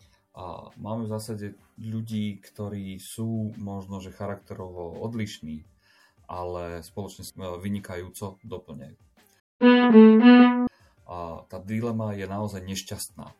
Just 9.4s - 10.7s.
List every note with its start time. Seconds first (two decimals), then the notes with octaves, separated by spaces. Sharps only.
9.62 B3
9.92 A3
10.21 B3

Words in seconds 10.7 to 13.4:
A tá dilema je naozaj nešťastná.